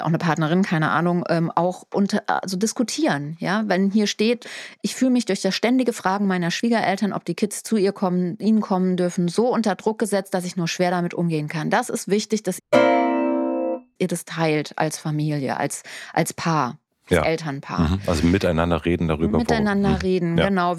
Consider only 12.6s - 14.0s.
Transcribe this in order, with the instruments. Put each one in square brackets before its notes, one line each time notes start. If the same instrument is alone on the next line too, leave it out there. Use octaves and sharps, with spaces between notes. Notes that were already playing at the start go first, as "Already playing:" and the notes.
[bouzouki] A#3 C4 E4 D5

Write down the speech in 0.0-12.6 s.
auch eine Partnerin, keine Ahnung, ähm, auch unter, also diskutieren. Ja, wenn hier steht, ich fühle mich durch das ständige Fragen meiner Schwiegereltern, ob die Kids zu ihr kommen, ihnen kommen dürfen, so unter Druck gesetzt, dass ich nur schwer damit umgehen kann. Das ist wichtig, dass